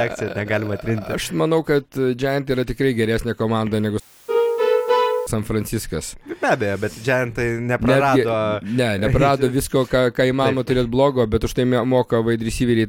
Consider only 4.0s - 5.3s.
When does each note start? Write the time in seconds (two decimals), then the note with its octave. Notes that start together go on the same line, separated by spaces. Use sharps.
4.29 G#4 A#4
4.59 A4 B4
4.88 A4 B4